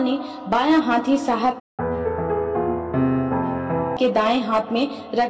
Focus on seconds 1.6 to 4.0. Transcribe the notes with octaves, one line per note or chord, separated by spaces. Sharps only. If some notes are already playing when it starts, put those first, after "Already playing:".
E2 B4
A4
E3
G#4
E2 F4
C3
F2
E3